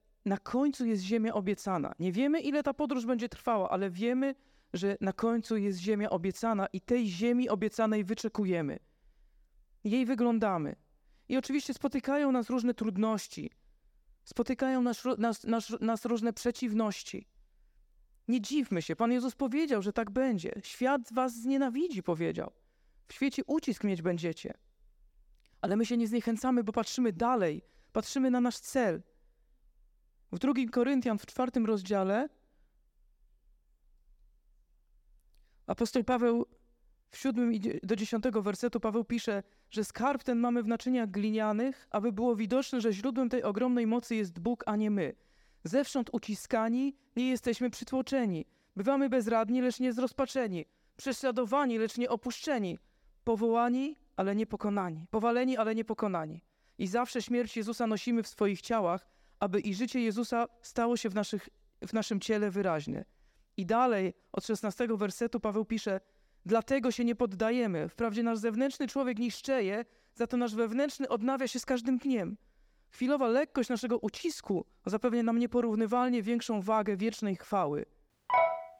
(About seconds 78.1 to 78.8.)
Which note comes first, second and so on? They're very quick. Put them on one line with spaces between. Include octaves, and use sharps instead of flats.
B5 F#5 E5